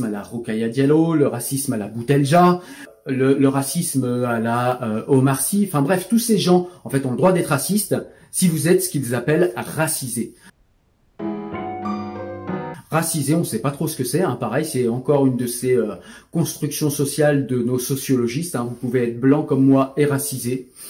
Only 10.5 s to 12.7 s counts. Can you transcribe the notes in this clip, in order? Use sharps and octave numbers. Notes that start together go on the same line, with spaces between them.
A1 G#3 E4
G2 F4 F#5
G#2 D6
C5
F#2 D#3 B3 C4